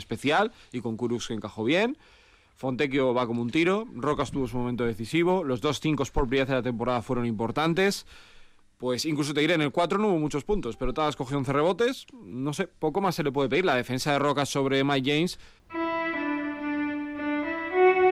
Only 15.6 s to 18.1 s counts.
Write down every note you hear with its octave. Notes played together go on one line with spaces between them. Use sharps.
E4
D4
D4
D4
E4
F#4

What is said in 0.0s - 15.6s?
especial y con Kurux que encajó bien. Fontecchio va como un tiro, Rocas tuvo su momento decisivo, los dos cinco por brillaz de la temporada fueron importantes. Pues incluso te diré, en el 4 no hubo muchos puntos, pero todas cogió 11 rebotes, no sé, poco más se le puede pedir. La defensa de Rocas sobre Mike James